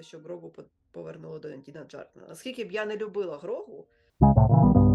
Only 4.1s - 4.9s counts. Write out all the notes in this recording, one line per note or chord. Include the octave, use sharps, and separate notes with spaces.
C#2 C#3 G#3
C2 A2 C3
A#2 C#3 E3
A#1 D#3 G3 B3
B1 G2 C#3 B3